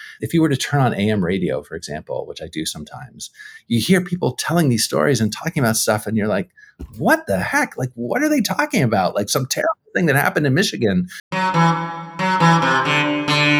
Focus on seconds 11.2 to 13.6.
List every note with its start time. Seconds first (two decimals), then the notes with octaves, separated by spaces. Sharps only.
11.32 F#3
11.54 E3
12.19 F#3
12.40 E3
12.62 C3
12.85 D3
13.28 D3